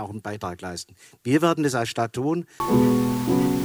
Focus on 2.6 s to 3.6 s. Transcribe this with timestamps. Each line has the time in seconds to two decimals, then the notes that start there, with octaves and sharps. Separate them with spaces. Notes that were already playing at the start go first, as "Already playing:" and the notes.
Already playing: A5 C#6
2.68 B2 G#3 B3
3.27 C#3 F#3 B3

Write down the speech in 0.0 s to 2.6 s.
auch einen Beitrag leisten. Wir werden das als Stadt tun,